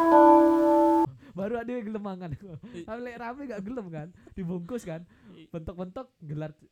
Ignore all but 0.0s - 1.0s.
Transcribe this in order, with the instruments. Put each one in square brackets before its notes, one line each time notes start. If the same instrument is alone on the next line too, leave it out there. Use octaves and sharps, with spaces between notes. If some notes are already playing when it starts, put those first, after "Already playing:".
Already playing: [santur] E4
D4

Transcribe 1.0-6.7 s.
Baru ada yang gelem mangan tapi lek rame gak gelem kan dibungkus kan. Bentok-bentok gelar